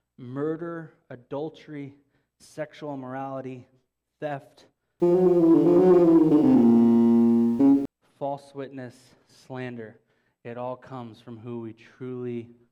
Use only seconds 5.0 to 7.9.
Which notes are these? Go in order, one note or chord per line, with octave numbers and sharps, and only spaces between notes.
F3
F#3
F3
E3
D3
F3
F#3
F3
E3
D#3
D3
C3
A#2
C#3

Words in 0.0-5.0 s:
murder, adultery, sexual immorality, theft,